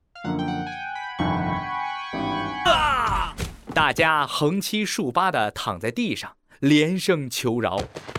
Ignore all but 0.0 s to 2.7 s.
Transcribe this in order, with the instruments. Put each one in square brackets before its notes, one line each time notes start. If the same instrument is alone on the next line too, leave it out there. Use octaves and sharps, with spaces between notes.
[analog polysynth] F5
[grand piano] F#2 D3 F3 A#3 [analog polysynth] F#5
[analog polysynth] G5
F#5
G#5
G5
B5
[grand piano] G1 F2 C3 D#3 [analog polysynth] C#6
[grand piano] G#1 G2 E3 G3 C4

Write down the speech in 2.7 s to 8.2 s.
啊！大家横七竖八地躺在地上，连声求饶。